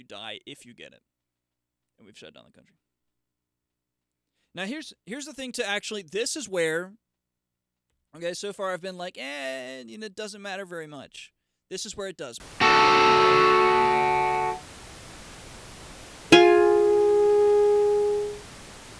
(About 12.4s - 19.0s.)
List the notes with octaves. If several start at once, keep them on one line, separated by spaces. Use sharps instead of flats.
F#4 A4
F4 G#4 G#5